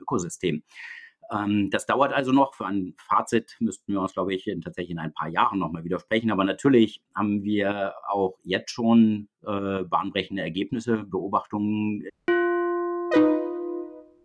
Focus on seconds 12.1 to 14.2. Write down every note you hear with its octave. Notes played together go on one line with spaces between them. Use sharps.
F4
D#4 B4 D#5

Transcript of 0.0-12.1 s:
Ökosystem. Ähm, das dauert also noch. Für ein Fazit müssten wir uns, glaube ich, in, tatsächlich in ein paar Jahren nochmal widersprechen. Aber natürlich haben wir auch jetzt schon äh, bahnbrechende Ergebnisse, Beobachtungen,